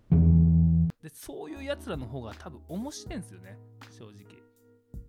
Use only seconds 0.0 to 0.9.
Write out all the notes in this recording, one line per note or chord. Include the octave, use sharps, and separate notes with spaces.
E2 E3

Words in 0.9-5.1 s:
でそういうやつらの方が多分面白いんですよね。正直。